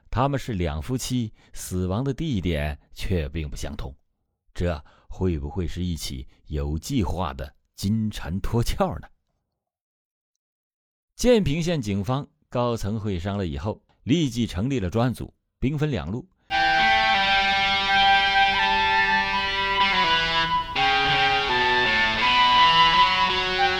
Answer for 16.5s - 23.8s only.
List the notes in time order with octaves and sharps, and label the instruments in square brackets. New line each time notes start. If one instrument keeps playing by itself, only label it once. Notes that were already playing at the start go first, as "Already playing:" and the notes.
Already playing: [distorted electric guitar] E3 [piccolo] G5
[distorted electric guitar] A3
G3
[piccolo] G5
B5
A5
B5
[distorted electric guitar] G3
F#3
E3
[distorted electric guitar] C#3 [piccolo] G5
[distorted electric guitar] D3
C#3
[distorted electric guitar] B2 [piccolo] A5
[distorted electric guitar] A2
A2
[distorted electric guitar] B2 [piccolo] B5
[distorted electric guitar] D3
E3
F#3
F#3
[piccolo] G5